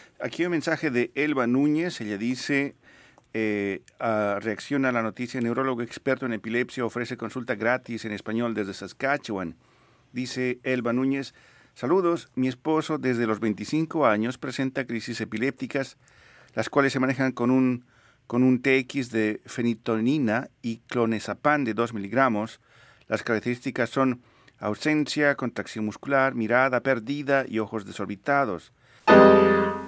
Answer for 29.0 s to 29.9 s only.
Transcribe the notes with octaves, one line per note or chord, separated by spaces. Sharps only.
F2 G3 G#3 B4 D#5 A5